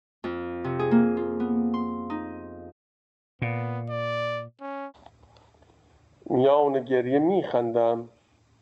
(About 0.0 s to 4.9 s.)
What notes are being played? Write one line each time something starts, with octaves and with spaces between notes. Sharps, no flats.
F2
C3
G#4
A#3
F4
B3
C6
D#4
A#2 B3
D5
C#4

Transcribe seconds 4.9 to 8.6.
میان گریه می خندم